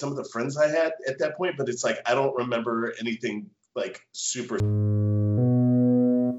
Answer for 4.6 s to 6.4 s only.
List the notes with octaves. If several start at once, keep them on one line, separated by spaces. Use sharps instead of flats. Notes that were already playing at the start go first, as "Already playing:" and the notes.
Already playing: G#2
B2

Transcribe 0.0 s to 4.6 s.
some of the friends I had at that point, but it's like I don't remember anything like super